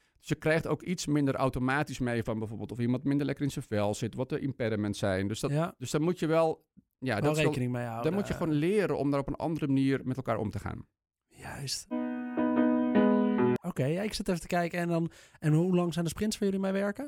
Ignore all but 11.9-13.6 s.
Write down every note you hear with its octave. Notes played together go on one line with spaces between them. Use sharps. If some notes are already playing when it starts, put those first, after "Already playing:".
Already playing: B3 D#4
B3 D#4
B3 D#4
G#3 B3
B2